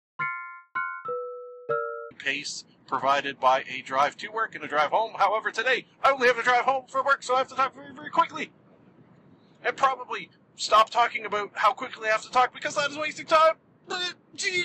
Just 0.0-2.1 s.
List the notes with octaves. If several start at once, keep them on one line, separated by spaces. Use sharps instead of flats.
C6 F6 A6 C7 C#7
C6 F6 F#6 C#7
B4 E6
A#4 D5 E6 F6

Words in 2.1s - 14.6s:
pace provided by a drive to work and a drive home. However, today I only have to drive home for work, so I have to talk very, very quickly. And probably stop talking about how quickly I have to talk because that is wasting time.